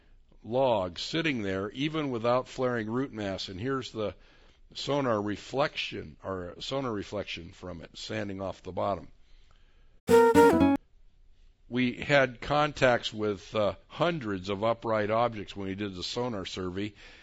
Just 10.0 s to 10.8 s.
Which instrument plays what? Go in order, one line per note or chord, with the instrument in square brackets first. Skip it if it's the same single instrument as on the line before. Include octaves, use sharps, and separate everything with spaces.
[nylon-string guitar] B3 [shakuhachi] A#4
[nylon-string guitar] D4 [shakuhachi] A#4
[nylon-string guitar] C#4
[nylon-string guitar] B3 [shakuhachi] E4
[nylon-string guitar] C#4